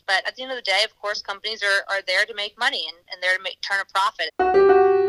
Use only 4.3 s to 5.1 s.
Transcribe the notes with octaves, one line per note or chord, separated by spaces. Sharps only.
F#4
G4
F#4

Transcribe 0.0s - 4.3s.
But at the end of the day, of course, companies are, are there to make money and, and there to make turn a profit.